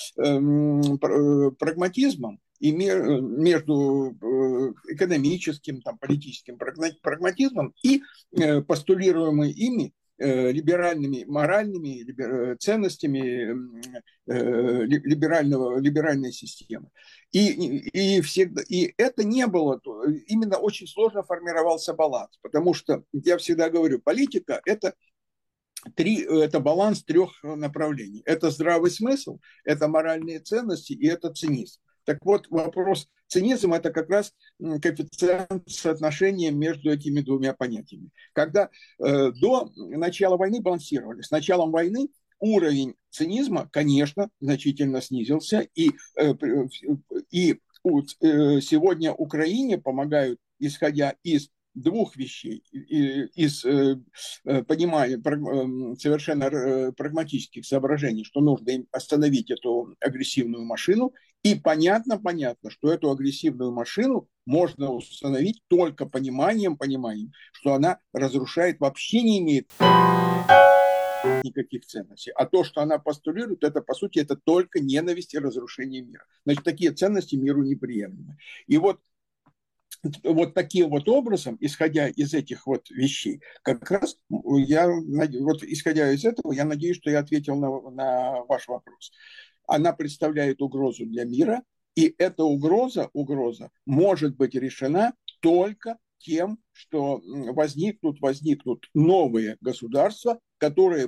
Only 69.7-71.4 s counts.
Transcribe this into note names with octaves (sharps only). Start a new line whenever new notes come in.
B2 F3 G3 C5 B5 F#7
C#5 E5 F#5 G#5 F#6 G6
C3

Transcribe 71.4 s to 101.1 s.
никаких ценностей. А то, что она постулирует, это, по сути, это только ненависть и разрушение мира. Значит, такие ценности миру неприемлемы. И вот вот таким вот образом, исходя из этих вот вещей, как раз я, вот исходя из этого, я надеюсь, что я ответил на, на ваш вопрос. Она представляет угрозу для мира, и эта угроза, угроза может быть решена только тем, что возникнут, возникнут новые государства, которые